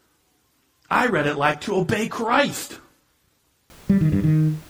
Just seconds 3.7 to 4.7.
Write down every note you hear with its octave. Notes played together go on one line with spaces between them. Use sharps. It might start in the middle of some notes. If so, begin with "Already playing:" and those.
G3
D#3
G2
D#3